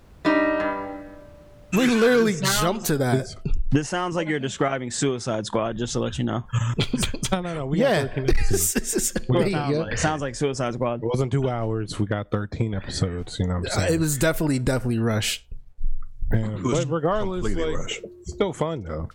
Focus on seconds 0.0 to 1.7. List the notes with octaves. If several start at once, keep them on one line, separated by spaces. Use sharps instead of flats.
G3 D#4
G2